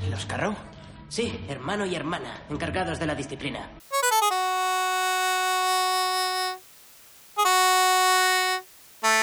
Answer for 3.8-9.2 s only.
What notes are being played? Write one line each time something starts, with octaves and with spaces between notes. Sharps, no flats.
C#5
B4
A4
G#4
F#4
G#4
F#4
A3